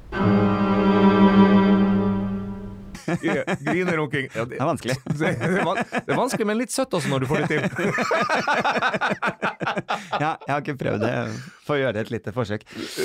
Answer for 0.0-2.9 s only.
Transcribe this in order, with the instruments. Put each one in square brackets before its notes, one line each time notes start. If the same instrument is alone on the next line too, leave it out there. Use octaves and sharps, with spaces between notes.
[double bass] G#2 G3